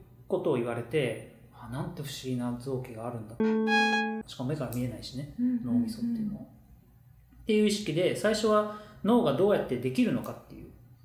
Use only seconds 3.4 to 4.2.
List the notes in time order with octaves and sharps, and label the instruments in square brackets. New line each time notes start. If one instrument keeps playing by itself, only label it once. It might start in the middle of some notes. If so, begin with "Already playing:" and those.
Already playing: [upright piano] A3
[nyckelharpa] G#5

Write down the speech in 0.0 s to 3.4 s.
ことを言われてあなんて不思議な臓器があるんだ。